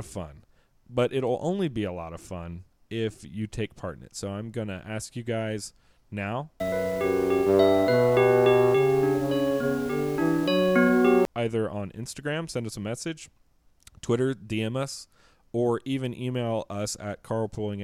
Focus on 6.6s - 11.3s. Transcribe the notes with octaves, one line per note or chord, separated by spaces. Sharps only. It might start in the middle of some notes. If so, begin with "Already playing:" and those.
Already playing: F#2 E5
B4
F#2 G4
G4
G2
E5
B2 B4
G4
G4
C#3 G4
D4
C#3
C#5
C#3 B3
D3 G4
E3 D4
F#3 C#5
B3
F#3
G4